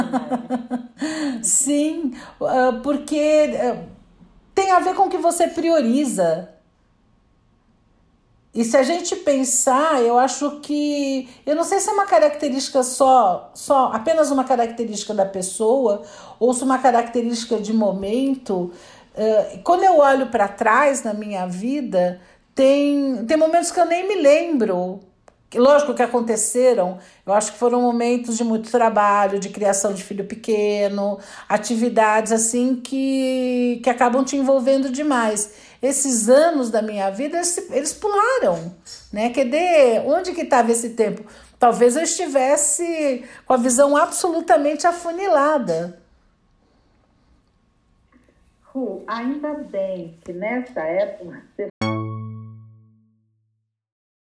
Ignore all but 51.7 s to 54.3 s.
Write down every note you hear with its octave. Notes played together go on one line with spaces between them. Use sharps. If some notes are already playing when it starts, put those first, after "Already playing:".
A2 C#6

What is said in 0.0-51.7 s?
Sim, ah, porque ah, tem a ver com o que você prioriza. E se a gente pensar, eu acho que. Eu não sei se é uma característica só, só apenas uma característica da pessoa, ou se uma característica de momento. Uh, quando eu olho para trás na minha vida, tem, tem momentos que eu nem me lembro. Lógico que aconteceram, eu acho que foram momentos de muito trabalho, de criação de filho pequeno, atividades assim que, que acabam te envolvendo demais esses anos da minha vida, eles, eles pularam, né? Cadê? Onde que estava esse tempo? Talvez eu estivesse com a visão absolutamente afunilada. Ru, ainda bem que nessa época, você